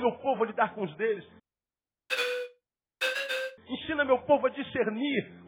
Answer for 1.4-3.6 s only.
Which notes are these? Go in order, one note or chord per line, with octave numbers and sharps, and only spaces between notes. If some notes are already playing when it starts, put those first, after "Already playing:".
C5
B4
C5
C#5
C5